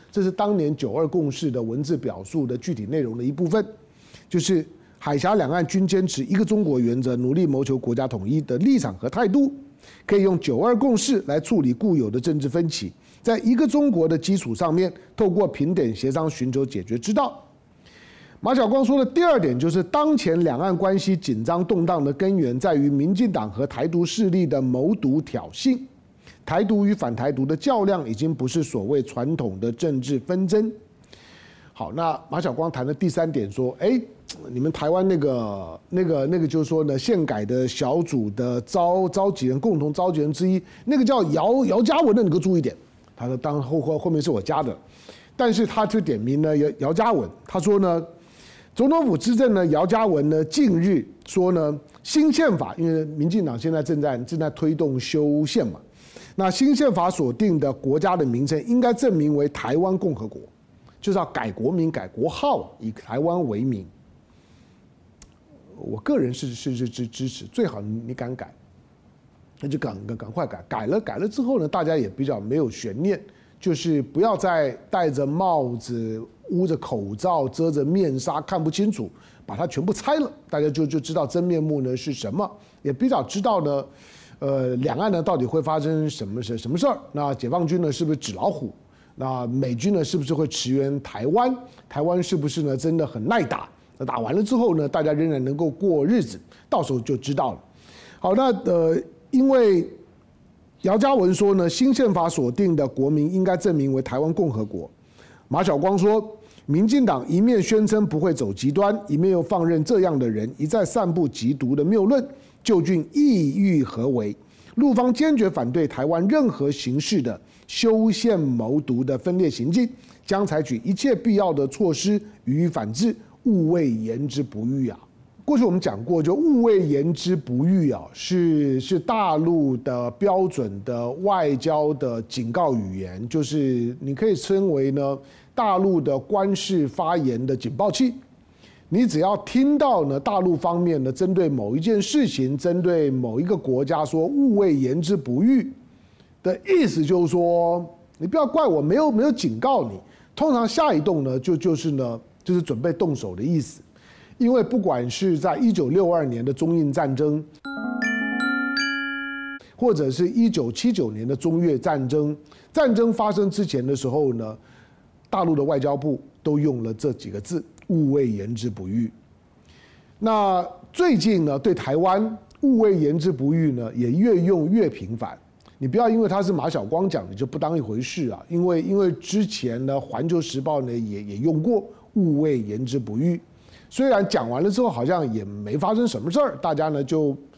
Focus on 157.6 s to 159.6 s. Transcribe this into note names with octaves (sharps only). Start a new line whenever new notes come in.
C#4 F6
A3
B3
A3 A6 D7 F#7
C#4
B3
C#4 F6
G#6 D7 F#7